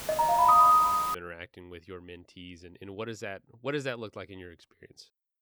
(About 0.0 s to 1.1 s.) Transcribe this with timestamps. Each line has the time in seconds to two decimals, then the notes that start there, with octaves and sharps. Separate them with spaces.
0.09 D#5
0.19 A#5
0.29 F5
0.39 B5
0.49 D#6